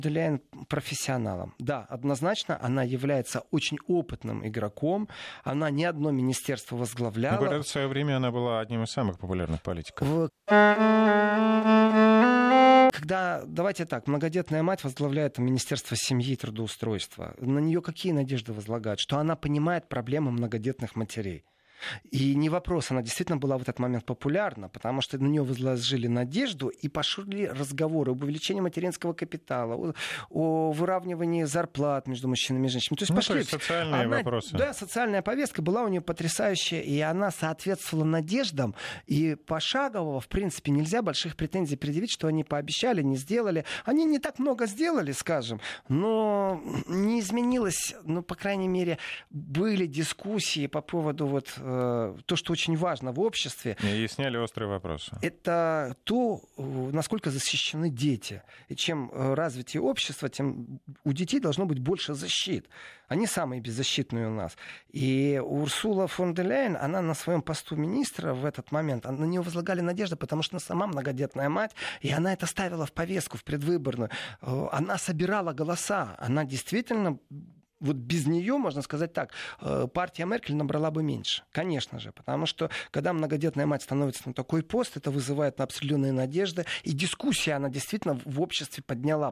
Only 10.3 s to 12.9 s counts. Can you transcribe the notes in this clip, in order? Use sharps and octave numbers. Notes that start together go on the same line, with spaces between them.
G#3
A3
G#3
A3
A3
A3
B3
C4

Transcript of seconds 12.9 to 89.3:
Когда, давайте так, многодетная мать возглавляет Министерство семьи и трудоустройства. На нее какие надежды возлагают? Что она понимает проблемы многодетных матерей. И не вопрос, она действительно была в этот момент популярна, потому что на нее возложили надежду и пошли разговоры об увеличении материнского капитала, о, о выравнивании зарплат между мужчинами и женщинами. То есть, ну, пошли... то есть социальные она, вопросы. Да, социальная повестка была у нее потрясающая, и она соответствовала надеждам. И пошагово, в принципе, нельзя больших претензий предъявить, что они пообещали, не сделали. Они не так много сделали, скажем, но не изменилось, ну, по крайней мере, были дискуссии по поводу вот Э, то, что очень важно в обществе. И сняли острые вопросы. Это то, э, насколько защищены дети. И чем э, развитие общества, тем у детей должно быть больше защит. Они самые беззащитные у нас. И Урсула фон де Ляйен, она на своем посту министра в этот момент, на нее возлагали надежды, потому что она сама многодетная мать, и она это ставила в повестку, в предвыборную. Она собирала голоса. Она действительно вот без нее, можно сказать так, э, партия Меркель набрала бы меньше. Конечно же, потому что когда многодетная мать становится на такой пост, это вызывает определенные надежды, и дискуссия она действительно в обществе подняла